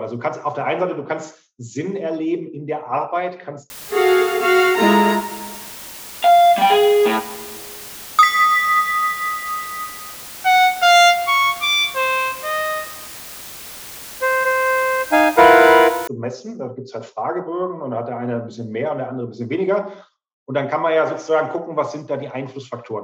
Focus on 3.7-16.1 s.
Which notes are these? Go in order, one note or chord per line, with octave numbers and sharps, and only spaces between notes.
F#4 G#4 A4 F5
F#4 F5
G#3 E4 F4 A4 A#5
F5
G3 G5
G#4
A2
D#6 B6
F#5
F5
C#6
D6
C5
D#5
C5
C5
D#4 F5 G#5
E4 F4 A#4 B4 F5 F#5